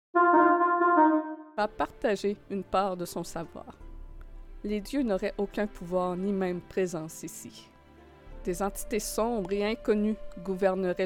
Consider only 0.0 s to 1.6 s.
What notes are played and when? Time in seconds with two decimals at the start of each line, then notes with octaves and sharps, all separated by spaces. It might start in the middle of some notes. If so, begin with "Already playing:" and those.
0.15 F4
0.33 D#4
0.37 F4
0.60 F4
0.81 F4
0.97 D#4